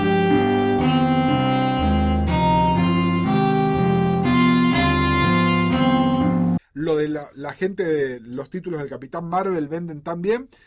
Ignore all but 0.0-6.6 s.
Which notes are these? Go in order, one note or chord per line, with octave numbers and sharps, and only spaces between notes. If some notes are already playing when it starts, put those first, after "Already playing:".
Already playing: G2 F3 G#3 D4 G4
G#2 G3 B3 D4
F2 D#3 B3 C4
C3 G3 D4
D#2 D#3 G#3
D2 C3 F3 D#4
G2 F3 C4 F4
C3 D#3 G#3 C4 G4
F2 C3 F3 G#3
C3 F3 B3 F4
D#2 D3 G3 C4 F4
G#2 F3 G#3 B3
F2 D#3 G3 B3 C4
G#2 F3 B3 D4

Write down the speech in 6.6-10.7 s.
lo de la, la gente de los títulos del Capitán Marvel venden tan bien.